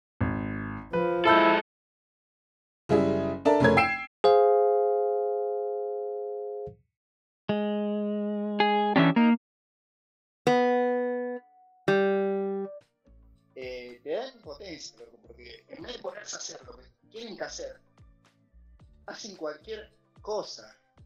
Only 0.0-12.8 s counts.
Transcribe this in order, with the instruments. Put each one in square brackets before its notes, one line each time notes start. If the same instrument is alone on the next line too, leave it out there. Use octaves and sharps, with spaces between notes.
[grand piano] G#1
[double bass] F3 [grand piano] B4
[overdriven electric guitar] G#3 A4 [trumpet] E4 [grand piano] A5 E6 G6
[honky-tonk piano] F#1 G3 E4 G#4 E5
D4 A4 A#4 D5 E5 A5
F1 C#3 A3 A#4 C#5 G#6
G5 E6 C7 D7 E7
[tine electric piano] G#4 C5 F5
[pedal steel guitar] G#3
[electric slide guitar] G#4
[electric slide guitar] E3 C#4 D4 [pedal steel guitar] G4 E5
[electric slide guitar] A#3 [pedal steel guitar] D#4 A#4
[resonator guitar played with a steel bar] B3
G3